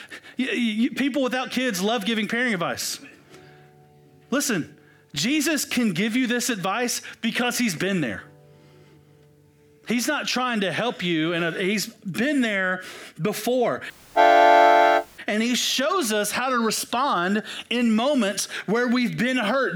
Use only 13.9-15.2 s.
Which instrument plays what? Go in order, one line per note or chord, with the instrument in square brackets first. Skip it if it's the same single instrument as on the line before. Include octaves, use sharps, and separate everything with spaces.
[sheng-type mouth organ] D4 F4 A4 E5 F5 G5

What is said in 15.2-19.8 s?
And he shows us how to respond in moments where we've been hurt.